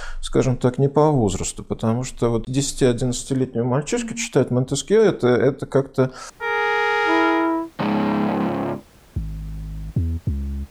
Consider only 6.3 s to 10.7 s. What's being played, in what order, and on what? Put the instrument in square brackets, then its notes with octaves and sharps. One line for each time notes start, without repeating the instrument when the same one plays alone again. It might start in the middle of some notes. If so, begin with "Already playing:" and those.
[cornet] G#4 [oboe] A#4
[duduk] E4
[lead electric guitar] C#2 G#2
[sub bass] G#1
E2
C#2